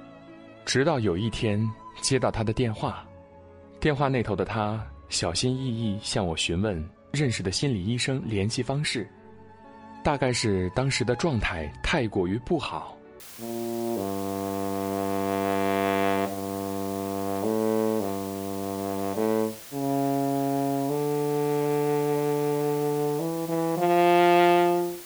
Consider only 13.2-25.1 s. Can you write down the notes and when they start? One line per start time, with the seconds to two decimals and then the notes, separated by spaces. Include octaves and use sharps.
13.39 A#2
13.97 G2
16.27 G2
17.43 A2
18.01 G2
19.16 A2
19.73 C#3
20.89 D3
23.20 E3
23.48 E3
23.77 F3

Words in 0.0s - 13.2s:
直到有一天接到他的电话，电话那头的他小心翼翼向我询问认识的心理医生联系方式，大概是当时的状态太过于不好，